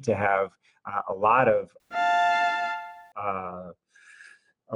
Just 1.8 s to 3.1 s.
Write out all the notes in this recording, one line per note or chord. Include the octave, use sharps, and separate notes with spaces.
F5 A5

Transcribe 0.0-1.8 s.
to have uh, a lot of